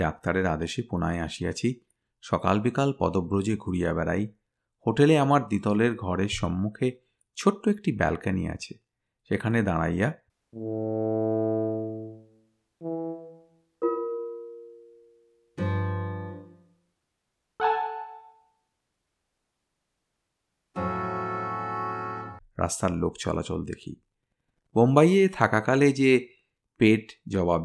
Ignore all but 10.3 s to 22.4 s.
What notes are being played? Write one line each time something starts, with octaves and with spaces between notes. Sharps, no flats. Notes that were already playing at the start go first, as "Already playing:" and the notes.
A2
E3
F4 A#4
G2 F3
A4 F#5 G#5 A5
F2 A2 F#3 C#4 F#4 A4